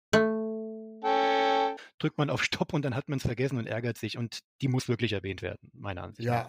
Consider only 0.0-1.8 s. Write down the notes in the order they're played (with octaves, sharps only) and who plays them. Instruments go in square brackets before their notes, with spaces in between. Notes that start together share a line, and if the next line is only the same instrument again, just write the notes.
[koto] A3
[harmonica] C#4 A4 G5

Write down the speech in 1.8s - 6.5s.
drückt man auf Stopp und dann hat man es vergessen und ärgert sich und die muss wirklich erwähnt werden, meiner Ansicht Ja, nach.